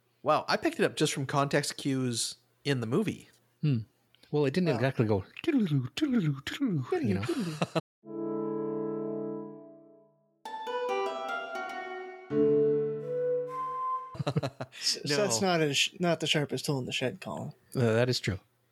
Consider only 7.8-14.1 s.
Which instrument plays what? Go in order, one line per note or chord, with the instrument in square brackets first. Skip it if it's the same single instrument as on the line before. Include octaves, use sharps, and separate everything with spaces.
[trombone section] D3 G#3 E4
[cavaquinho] A5
B4
G4
E5
F5
F#4
F#4
[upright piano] D3 A3
[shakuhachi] B4
C6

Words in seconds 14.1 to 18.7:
So, No. so that's not a sh- not the sharpest tool in the shed, Colin. Uh, that is true.